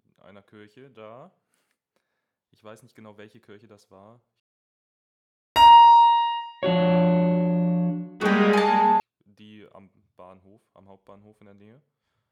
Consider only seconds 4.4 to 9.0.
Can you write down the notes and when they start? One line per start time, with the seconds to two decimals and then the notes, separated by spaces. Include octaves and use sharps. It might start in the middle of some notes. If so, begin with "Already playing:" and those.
5.56 A#5
6.63 F3 D4 F#4 C#5
8.21 G3 G#3 A#3 F#4 G4
8.53 G#5 A5